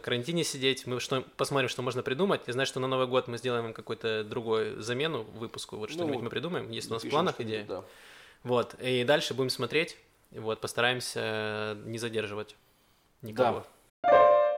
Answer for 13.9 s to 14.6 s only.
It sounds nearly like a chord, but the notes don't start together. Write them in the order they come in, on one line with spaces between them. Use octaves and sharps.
F5 D5 C5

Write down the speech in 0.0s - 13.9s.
карантине сидеть, мы что, посмотрим, что можно придумать. Я знаю, что на Новый год мы сделаем какую-то другую замену выпуску, вот что-нибудь ну, мы придумаем, есть у нас в планах идея. Да. Вот, и дальше будем смотреть Вот, постараемся не задерживать никого.